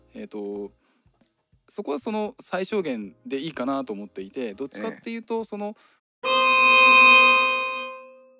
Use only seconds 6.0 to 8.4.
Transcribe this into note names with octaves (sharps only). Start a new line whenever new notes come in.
C5 D#6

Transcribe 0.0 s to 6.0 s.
えっ、とそこはその最小限でいいかなと思っていてどっちかっていうと、その